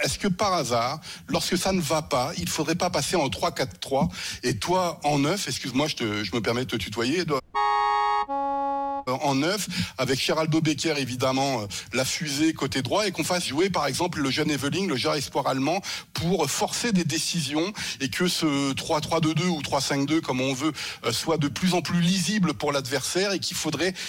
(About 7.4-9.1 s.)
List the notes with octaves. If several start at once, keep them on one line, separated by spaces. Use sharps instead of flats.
G#4 A#5 C#6
C#4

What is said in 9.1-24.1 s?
en neuf, avec Geraldo Becker évidemment, euh, la fusée côté droit, et qu'on fasse jouer par exemple le jeune Eveling, le jeune espoir allemand, pour forcer des décisions et que ce 3-3-2-2 ou 3-5-2, comme on veut, euh, soit de plus en plus lisible pour l'adversaire et qu'il faudrait